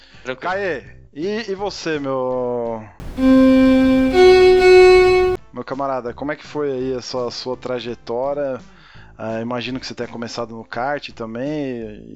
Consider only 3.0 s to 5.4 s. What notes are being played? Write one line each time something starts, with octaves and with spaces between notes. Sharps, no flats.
C4
F#4
F#4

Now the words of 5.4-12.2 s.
meu camarada, como é que foi aí a sua, a sua trajetória? Uh, imagino que você tenha começado no kart também.